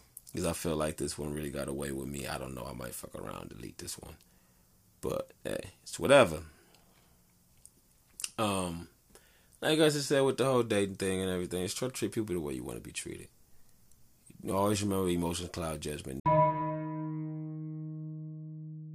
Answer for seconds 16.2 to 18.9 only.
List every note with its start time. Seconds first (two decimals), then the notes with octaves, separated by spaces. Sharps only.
16.26 D#3 D#5 B5